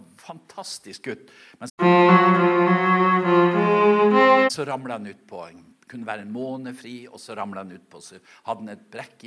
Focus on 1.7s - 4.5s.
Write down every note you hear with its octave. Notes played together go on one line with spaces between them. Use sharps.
F3
F#3
F3
F#3
F3
G#3
C4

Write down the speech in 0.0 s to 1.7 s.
en fantastisk gutt. Men